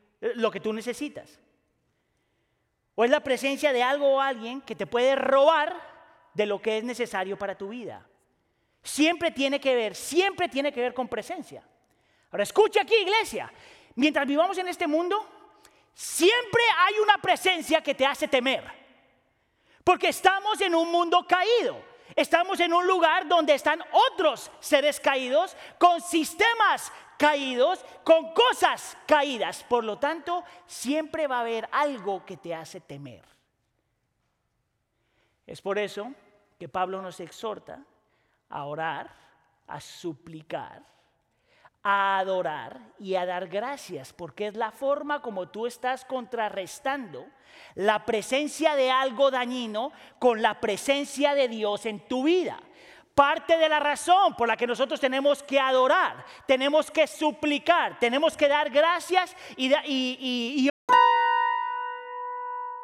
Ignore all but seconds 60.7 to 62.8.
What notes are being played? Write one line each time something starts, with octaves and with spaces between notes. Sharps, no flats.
B4 A#5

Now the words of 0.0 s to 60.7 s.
eh, lo que tú necesitas. O es la presencia de algo o alguien que te puede robar de lo que es necesario para tu vida. Siempre tiene que ver, siempre tiene que ver con presencia. Ahora escucha aquí, iglesia. Mientras vivamos en este mundo, siempre hay una presencia que te hace temer. Porque estamos en un mundo caído. Estamos en un lugar donde están otros seres caídos, con sistemas caídos, con cosas caídas. Por lo tanto, siempre va a haber algo que te hace temer. Es por eso que Pablo nos exhorta a orar, a suplicar a adorar y a dar gracias, porque es la forma como tú estás contrarrestando la presencia de algo dañino con la presencia de Dios en tu vida. Parte de la razón por la que nosotros tenemos que adorar, tenemos que suplicar, tenemos que dar gracias y, y,